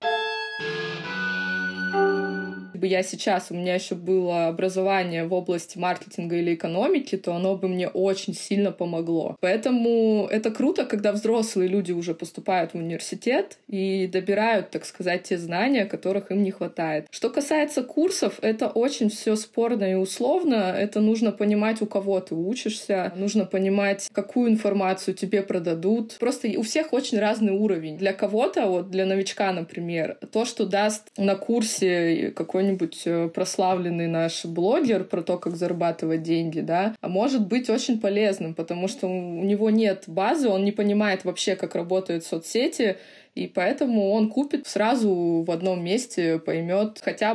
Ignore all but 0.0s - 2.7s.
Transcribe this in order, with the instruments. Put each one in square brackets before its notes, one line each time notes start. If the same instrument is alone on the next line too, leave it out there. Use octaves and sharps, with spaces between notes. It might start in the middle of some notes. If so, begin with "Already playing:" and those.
[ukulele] A4 F5 [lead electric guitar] A5 [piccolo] G#6
[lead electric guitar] D#3 F3 [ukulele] A4
[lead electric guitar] F#2 [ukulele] B4 [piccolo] F#6
[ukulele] C#4 D4 G4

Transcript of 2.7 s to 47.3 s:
бы я сейчас, у меня еще было образование в области маркетинга или экономики, то оно бы мне очень сильно помогло. Поэтому это круто, когда взрослые люди уже поступают в университет и добирают, так сказать, те знания, которых им не хватает хватает. Что касается курсов, это очень все спорно и условно. Это нужно понимать, у кого ты учишься, нужно понимать, какую информацию тебе продадут. Просто у всех очень разный уровень. Для кого-то, вот для новичка, например, то, что даст на курсе какой-нибудь э, прославленный наш блогер про то, как зарабатывать деньги, да, может быть очень полезным, потому что у него нет базы, он не понимает вообще, как работают соцсети, и поэтому он купит сразу в одном месте, поймет хотя